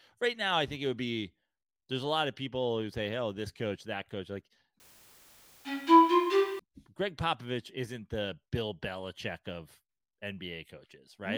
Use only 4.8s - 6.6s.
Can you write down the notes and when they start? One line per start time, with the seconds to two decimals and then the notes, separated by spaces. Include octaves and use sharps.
5.65 C#4
5.87 E4
6.09 F4
6.30 G4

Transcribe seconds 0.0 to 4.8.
right now? I think it would be. There's a lot of people who say, "Oh, this coach, that coach." Like